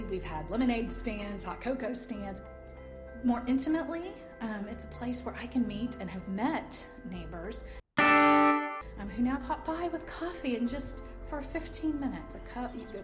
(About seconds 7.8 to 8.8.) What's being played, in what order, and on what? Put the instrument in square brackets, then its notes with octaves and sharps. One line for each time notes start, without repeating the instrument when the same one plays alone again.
[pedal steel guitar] D4 G4 A4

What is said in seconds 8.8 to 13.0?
um, who now pop by with coffee and just for 15 minutes, a, co- a